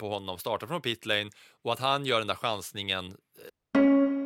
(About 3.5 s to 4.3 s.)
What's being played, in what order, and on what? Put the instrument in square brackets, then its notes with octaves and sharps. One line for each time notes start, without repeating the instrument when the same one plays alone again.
[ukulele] C#4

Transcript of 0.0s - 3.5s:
på honom, startar från pitlane och att han gör den där chansningen